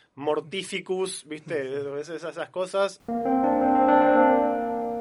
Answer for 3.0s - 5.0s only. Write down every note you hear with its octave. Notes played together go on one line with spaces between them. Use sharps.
A#3
C4
D4
C4
C4
D4
C4
A#3